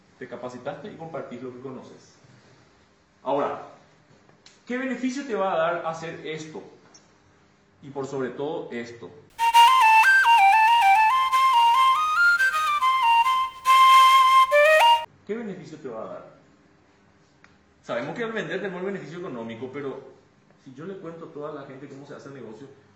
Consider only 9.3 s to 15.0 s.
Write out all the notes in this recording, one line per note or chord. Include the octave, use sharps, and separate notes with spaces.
A#5
A#5
C6
A5
G6
A#5
G5
A5
A#5
G5
A5
C6
C6
A#5
C6
D#6
F6
G6
D#6
D6
C6
A#5
C6
C6
D5
D#5
A#5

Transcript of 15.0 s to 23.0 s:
¿Qué beneficio te va a dar? Sabemos que al vender tenemos el beneficio económico, pero si yo le cuento a toda la gente cómo se hace el negocio,